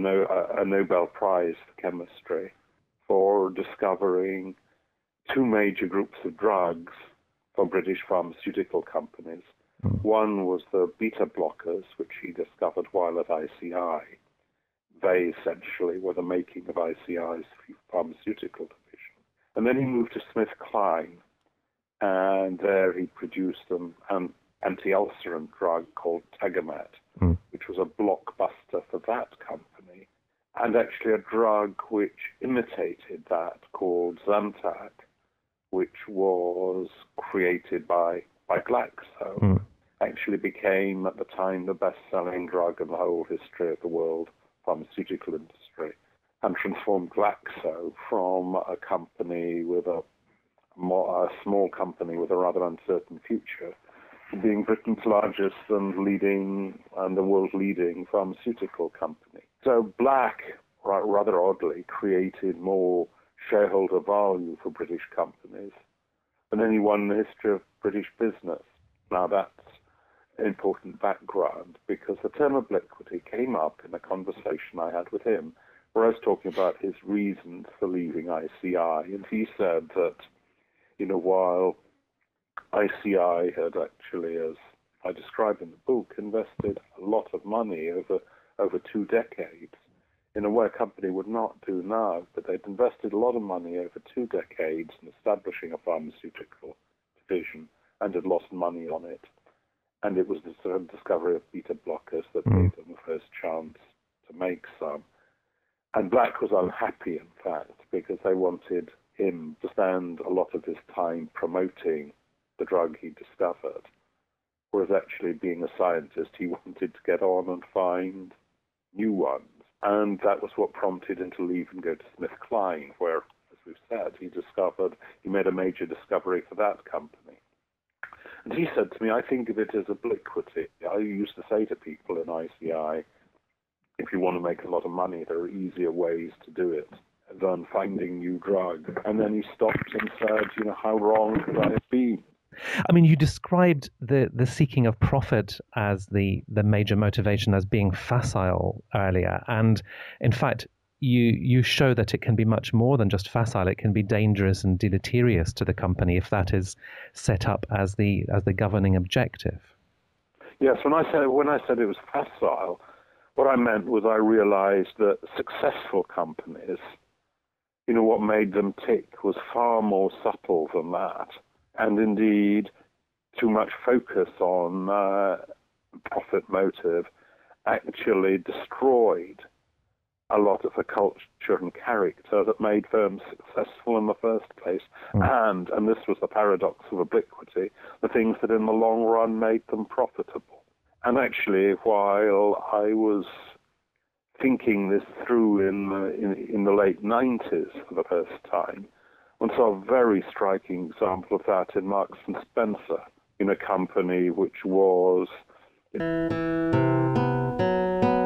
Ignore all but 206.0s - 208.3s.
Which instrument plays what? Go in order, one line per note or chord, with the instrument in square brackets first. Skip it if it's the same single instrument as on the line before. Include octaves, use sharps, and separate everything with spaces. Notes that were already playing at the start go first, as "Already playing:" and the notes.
Already playing: [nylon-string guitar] E3
E3
C3
B3
F#3
B3